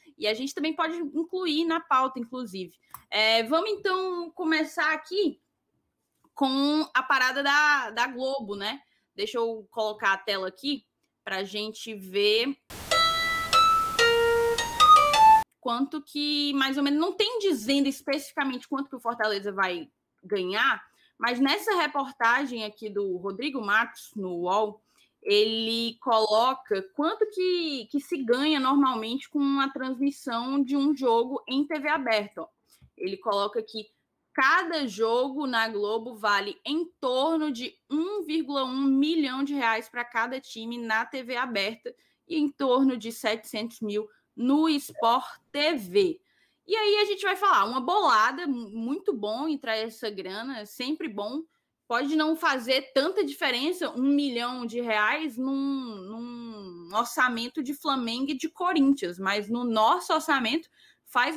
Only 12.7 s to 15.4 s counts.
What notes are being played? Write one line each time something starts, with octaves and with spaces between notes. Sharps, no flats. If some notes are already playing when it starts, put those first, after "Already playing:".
E5
E6
A#4
A#5
D#6
D5
A5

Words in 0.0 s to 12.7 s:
e a gente também pode incluir na pauta, inclusive. É, vamos então começar aqui com a parada da, da Globo, né? Deixa eu colocar a tela aqui para a gente ver